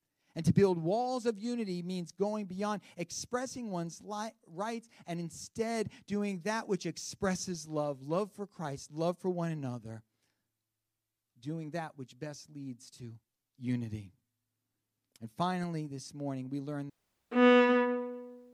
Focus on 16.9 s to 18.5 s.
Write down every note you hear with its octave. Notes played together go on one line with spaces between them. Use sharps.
B3